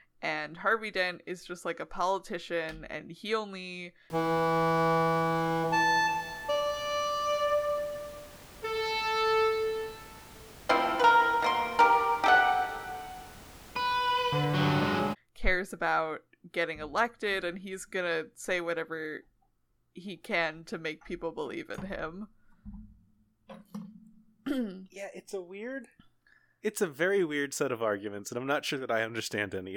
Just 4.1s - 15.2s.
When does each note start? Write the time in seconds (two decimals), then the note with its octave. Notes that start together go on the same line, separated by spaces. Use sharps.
4.11 E3
5.72 A5
6.49 D5
8.64 A4
10.69 F3 A3 C4 E4
10.99 A#4 B4
11.42 B2 A#3 C6
11.79 G4 A#4
12.24 G4 A4 F#5
13.76 B4
14.32 D3
14.54 G2 F#3
14.82 G#3